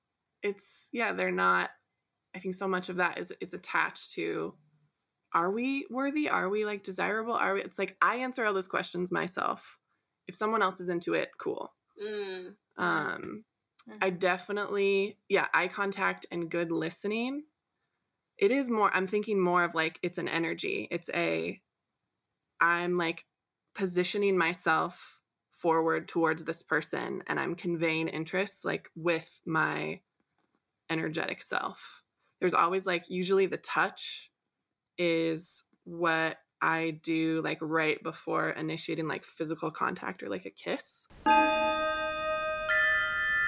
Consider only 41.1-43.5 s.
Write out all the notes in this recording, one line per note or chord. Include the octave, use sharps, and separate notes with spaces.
D#4 D#5 D#6 G6 D#7
F6 A6 B6